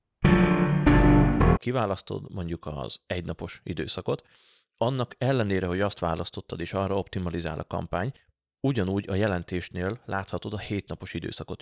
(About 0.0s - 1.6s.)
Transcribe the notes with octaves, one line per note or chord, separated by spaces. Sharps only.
D3 F3 F#3
F#1 A#2 D4
E1